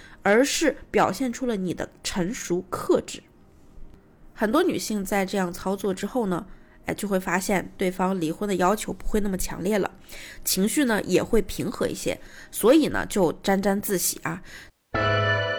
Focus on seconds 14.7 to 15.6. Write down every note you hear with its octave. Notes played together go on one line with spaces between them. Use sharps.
G#2 B4 D5 E5 F#6 A6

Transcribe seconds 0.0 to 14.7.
而是表现出了你的成熟克制。很多女性在这样操作之后呢。哎，就会发现对方离婚的要求不会那么强烈了，情绪呢也会平和一些，所以呢就沾沾自喜啊。